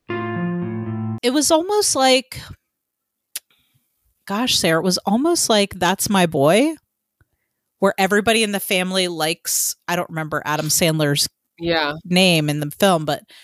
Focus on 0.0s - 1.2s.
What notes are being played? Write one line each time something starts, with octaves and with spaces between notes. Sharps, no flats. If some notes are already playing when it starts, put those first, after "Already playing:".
A2 F4
F3
A2
A2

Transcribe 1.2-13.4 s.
It was almost like, gosh, Sarah, it was almost like that's my boy, where everybody in the family likes. I don't remember Adam Sandler's Yeah, name in the film, but